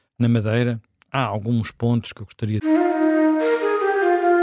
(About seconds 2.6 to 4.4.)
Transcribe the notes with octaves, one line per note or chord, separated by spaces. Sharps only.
D#4
F4
F4
D#4
A#4
G#4
G4
F4
F4